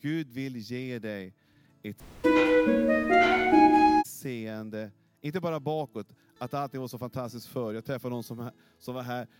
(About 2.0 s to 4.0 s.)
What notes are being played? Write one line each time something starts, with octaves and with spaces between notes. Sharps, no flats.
D#4 B4
B4
A#3 C#5
D#5
F#4 F5
F#5
D#4 G#5
G#5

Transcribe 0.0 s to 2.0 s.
Gud vill ge dig ett